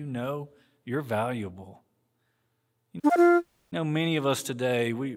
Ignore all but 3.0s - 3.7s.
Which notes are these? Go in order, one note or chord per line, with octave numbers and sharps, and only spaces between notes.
D4
F5
F4